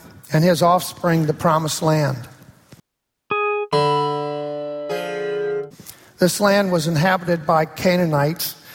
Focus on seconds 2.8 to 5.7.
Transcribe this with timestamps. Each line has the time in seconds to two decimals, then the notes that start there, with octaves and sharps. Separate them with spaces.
3.31 G#4
3.73 D3 B5
4.89 F3 G#4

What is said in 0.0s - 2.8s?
and his offspring the promised land.